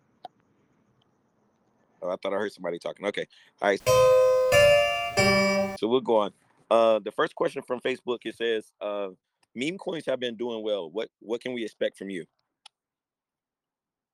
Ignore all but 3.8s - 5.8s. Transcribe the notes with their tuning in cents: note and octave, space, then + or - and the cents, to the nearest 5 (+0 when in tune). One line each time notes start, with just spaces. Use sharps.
C5 -35 D#5 +5
D5 -15 F5 -10 D#6 +35
G3 +5 G4 -40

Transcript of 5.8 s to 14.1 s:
So we'll go on. Uh, the first question from Facebook it says, uh, "Meme coins have been doing well. What what can we expect from you?"